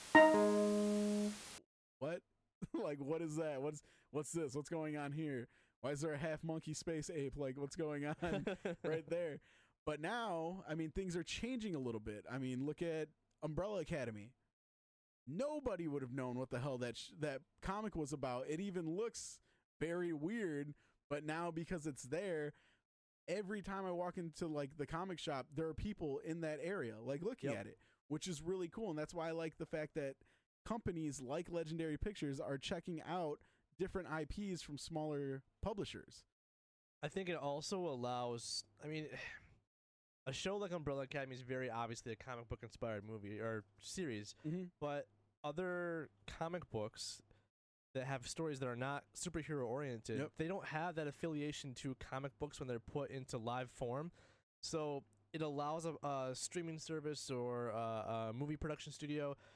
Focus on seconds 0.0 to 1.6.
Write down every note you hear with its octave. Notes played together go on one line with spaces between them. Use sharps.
D#4 A#5
G#3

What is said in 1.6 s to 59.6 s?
what? like, what is that? What's what's this? What's going on here? Why is there a half monkey space ape? Like, what's going on right there? But now, I mean, things are changing a little bit. I mean, look at Umbrella Academy. Nobody would have known what the hell that sh- that comic was about. It even looks very weird, but now because it's there, every time I walk into like the comic shop, there are people in that area like looking Yep. at it, which is really cool. And that's why I like the fact that companies like Legendary Pictures are checking out different IPs from smaller publishers. I think it also allows. I mean, a show like Umbrella Academy is very obviously a comic book inspired movie or series, Mm-hmm. but other comic books that have stories that are not superhero oriented, Yep. they don't have that affiliation to comic books when they're put into live form. So it allows a, a streaming service or a, a movie production studio